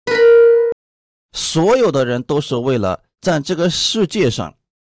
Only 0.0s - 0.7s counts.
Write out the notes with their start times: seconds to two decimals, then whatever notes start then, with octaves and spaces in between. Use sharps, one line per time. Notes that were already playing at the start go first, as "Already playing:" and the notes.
0.07 B4
0.11 A#4
0.15 B5